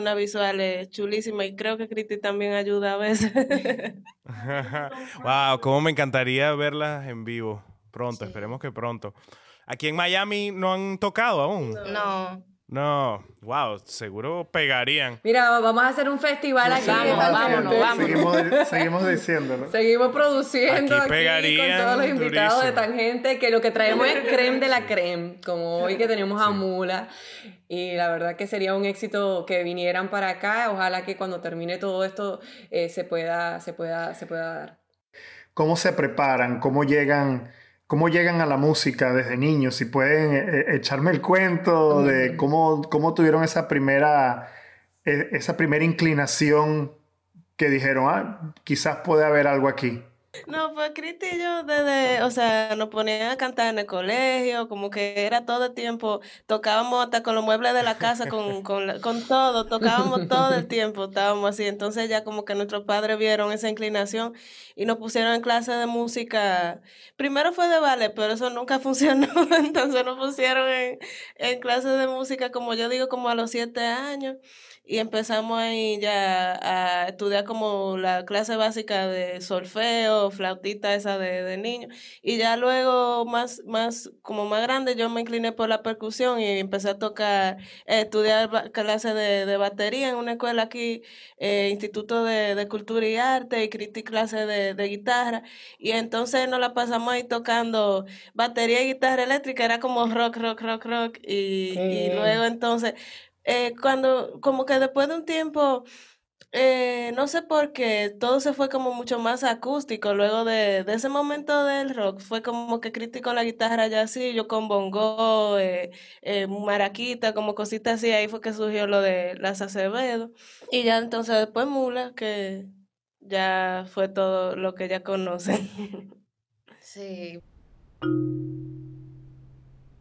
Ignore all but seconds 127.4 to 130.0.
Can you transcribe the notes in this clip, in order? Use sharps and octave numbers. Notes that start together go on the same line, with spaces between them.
C3 D#4 F4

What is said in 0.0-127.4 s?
una visual eh, chulísima y creo que Criti también ayuda a veces. wow, cómo me encantaría verlas en vivo. Pronto, esperemos que pronto. Aquí en Miami no han tocado aún. No. No, wow, seguro pegarían. Mira, vamos a hacer un festival aquí. Vamos, de vámonos, vámonos. Seguimos, seguimos diciéndolo. Seguimos produciendo Aquí aquí, pegarían con todos los invitados de durísimo. Tangente, que lo que traemos es creme de la creme, como hoy que tenemos a Mula. Y la verdad que sería un éxito que vinieran para acá. Ojalá que cuando termine todo esto eh, se, pueda, se, pueda, se pueda dar. ¿Cómo se preparan? ¿Cómo llegan, cómo llegan a la música desde niños? Si pueden eh, eh, echarme el cuento de cómo, cómo tuvieron esa primera, eh, esa primera inclinación que dijeron, ah, quizás puede haber algo aquí. No, pues Cristi y yo desde, o sea, nos ponían a cantar en el colegio, como que era todo el tiempo, tocábamos hasta con los muebles de la casa, con, con, la- con todo, tocábamos todo el tiempo, estábamos así. Entonces ya como que nuestros padres vieron esa inclinación y nos pusieron en clase de música. Primero fue de ballet, pero eso nunca funcionó, entonces nos pusieron en, en clases de música, como yo digo, como a los siete años. Y empezamos ahí ya a estudiar como la clase básica de solfeo, flautita esa de, de niño. Y ya luego, más, más, como más grande, yo me incliné por la percusión y empecé a tocar, eh, estudiar ba- clase de, de batería en una escuela aquí, eh, Instituto de, de Cultura y Arte, y Cristi clase de, de guitarra. Y entonces nos la pasamos ahí tocando batería y guitarra eléctrica, era como rock, rock, rock, rock. Y, y luego entonces, eh, cuando, como que después de un tiempo, eh, no sé por qué, todo se fue como mucho más acústico. Luego de, de ese momento del rock, fue como que Cristi con la guitarra ya así, yo con bongo, eh, eh, maraquita, como cositas así. Ahí fue que surgió lo de las Acevedo. Y ya entonces después Mula, que ya fue todo lo que ya conocen. Sí,